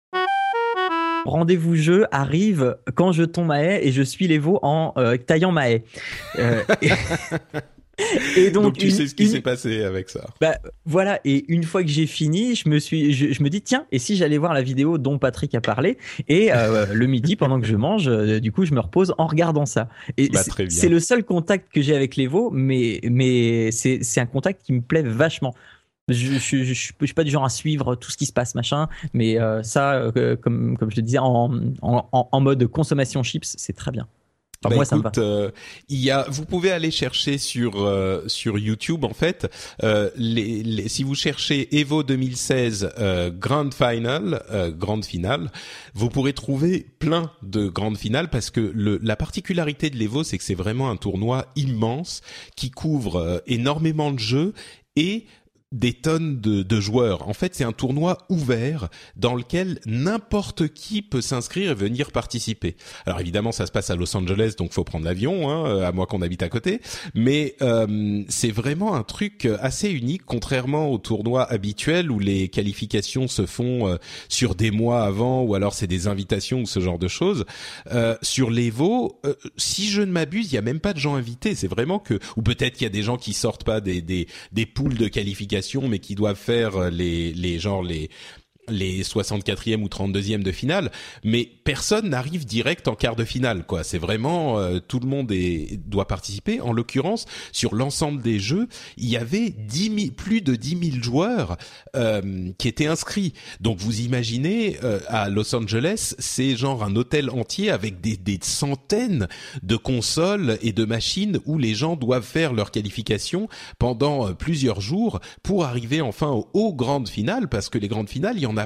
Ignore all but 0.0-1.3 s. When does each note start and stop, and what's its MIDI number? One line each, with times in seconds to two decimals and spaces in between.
0.14 0.22 66
0.27 0.49 79
0.53 0.72 70
0.75 0.88 66
0.89 1.20 64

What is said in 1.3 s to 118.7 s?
rendez-vous jeu arrive quand je tombe à haie et je suis les veaux en taillant ma haie. Et donc, tu sais ce qui s'est passé avec ça. Bah voilà. Et une fois que j'ai fini, je me suis, je, me dis tiens, et si j'allais voir la vidéo dont Patrick a parlé et euh, le midi pendant que je mange, euh, du coup je me repose en regardant ça. Et bah, c'est le seul contact que j'ai avec les veaux, mais mais c'est c'est un contact qui me plaît vachement. Je, je, je, suis pas du genre à suivre tout ce qui se passe machin, mais euh, ça, comme comme je le disais, en, en, en mode consommation chips, c'est très bien. Bah, moi, écoute, euh, il y a, vous pouvez aller chercher sur euh, sur YouTube en fait. Euh, les, les, si vous cherchez Evo 2016 euh, Grand Final, euh, grande finale, vous pourrez trouver plein de grandes finales parce que le, la particularité de l'Evo, c'est que c'est vraiment un tournoi immense qui couvre énormément de jeux et des tonnes de, de, joueurs. En fait, c'est un tournoi ouvert dans lequel n'importe qui peut s'inscrire et venir participer. Alors évidemment, ça se passe à Los Angeles, donc faut prendre l'avion, hein, euh, à moins qu'on habite à côté. Mais euh, c'est vraiment un truc assez unique, contrairement aux tournois habituels où les qualifications se font euh, sur des mois avant, ou alors c'est des invitations ou ce genre de choses. Euh, sur l'Evo, euh, si je ne m'abuse, il y a même pas de gens invités. C'est vraiment que, ou peut-être qu'il y a des gens qui sortent pas des des, des poules de qualification mais qui doivent faire euh, les les genres les les 64e ou 32e de finale, mais personne n'arrive direct en quart de finale. quoi. C'est vraiment euh, tout le monde est, doit participer. En l'occurrence, sur l'ensemble des jeux, il y avait 10 plus de 10 000 joueurs euh, qui étaient inscrits. Donc vous imaginez euh, à Los Angeles, c'est genre un hôtel entier avec des, des centaines de consoles et de machines où les gens doivent faire leur qualification pendant plusieurs jours pour arriver enfin aux, grandes finales, parce que les grandes finales, a